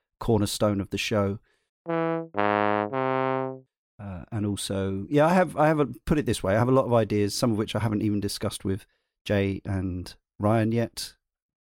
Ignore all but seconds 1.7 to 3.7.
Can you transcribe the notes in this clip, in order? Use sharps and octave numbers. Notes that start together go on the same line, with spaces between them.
E3
G#2
C3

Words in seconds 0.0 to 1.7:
cornerstone of the show.